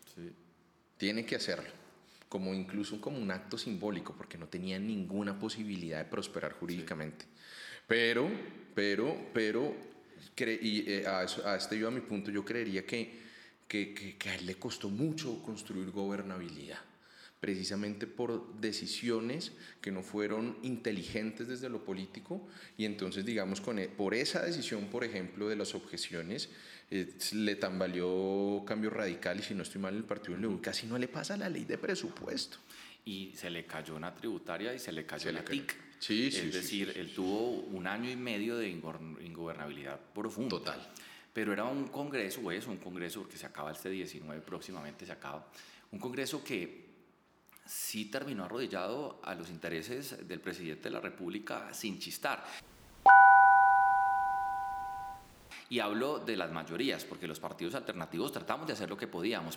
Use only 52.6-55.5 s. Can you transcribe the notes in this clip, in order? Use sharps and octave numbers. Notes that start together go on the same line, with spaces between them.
G5 B5 F#6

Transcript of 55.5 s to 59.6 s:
Y hablo de las mayorías, porque los partidos alternativos tratamos de hacer lo que podíamos,